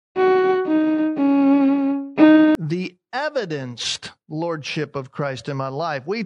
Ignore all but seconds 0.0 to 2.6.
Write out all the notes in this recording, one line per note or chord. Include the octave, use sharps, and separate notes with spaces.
F#4
D#4
C#4
D#4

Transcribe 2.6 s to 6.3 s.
the evidenced lordship of Christ in my life? We